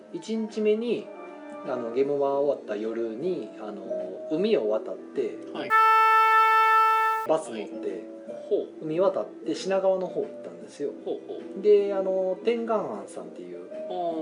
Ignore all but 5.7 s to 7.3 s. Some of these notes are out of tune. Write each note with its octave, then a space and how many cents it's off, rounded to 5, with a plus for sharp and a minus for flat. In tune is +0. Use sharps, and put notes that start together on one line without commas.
A4 +10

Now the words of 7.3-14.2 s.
バス乗って、ほう。海渡って品川の方行ったんですよ。ほうほう。であの天眼庵さんっていうボ